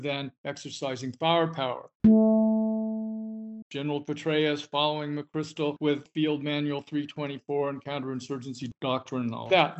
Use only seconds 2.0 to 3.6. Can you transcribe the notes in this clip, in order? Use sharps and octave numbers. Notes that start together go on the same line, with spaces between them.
A3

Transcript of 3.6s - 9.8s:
General Petraeus following McChrystal with Field Manual 324 and counterinsurgency doctrine and all that.